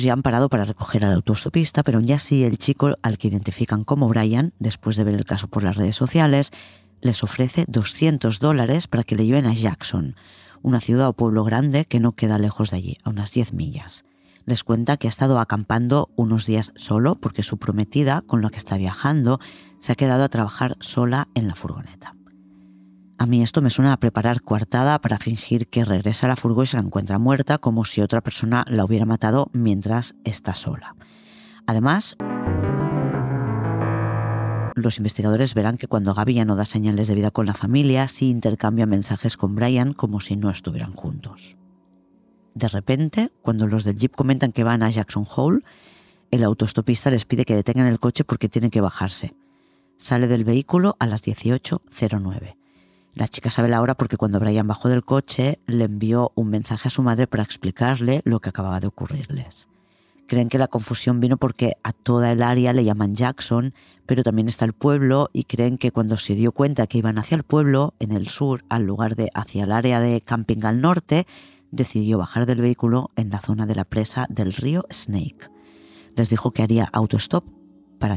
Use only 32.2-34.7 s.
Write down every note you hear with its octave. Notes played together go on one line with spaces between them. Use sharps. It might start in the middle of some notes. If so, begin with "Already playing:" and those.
Already playing: B2 G#3 D4
B3
F#2 D#3
G2
G3
C#3
D3 E4
D3
C4
C#3
C#2 C#3
B2
C3
C#3
B2
A2 A3
E3
G#1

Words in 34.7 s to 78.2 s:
los investigadores verán que cuando Gaby ya no da señales de vida con la familia, sí intercambia mensajes con Brian como si no estuvieran juntos. De repente, cuando los del jeep comentan que van a Jackson Hole, el autostopista les pide que detengan el coche porque tienen que bajarse. Sale del vehículo a las 18.09. La chica sabe la hora porque cuando Brian bajó del coche le envió un mensaje a su madre para explicarle lo que acababa de ocurrirles. Creen que la confusión vino porque a toda el área le llaman Jackson, pero también está el pueblo y creen que cuando se dio cuenta que iban hacia el pueblo, en el sur, al lugar de hacia el área de camping al norte, decidió bajar del vehículo en la zona de la presa del río Snake. Les dijo que haría autostop para